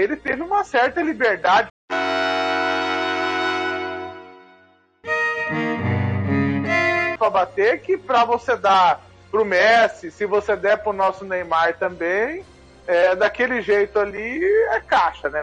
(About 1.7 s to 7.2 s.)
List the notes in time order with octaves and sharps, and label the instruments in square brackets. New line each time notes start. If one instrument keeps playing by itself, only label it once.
[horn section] F#2 E4 F#5
[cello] A#4 D#5
D#3 A#3
G2 B2
C#3 G#3
F4 E5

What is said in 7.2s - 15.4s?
para bater que para você dar pro Messi, se você der pro nosso Neymar também, é, daquele jeito ali é caixa, né?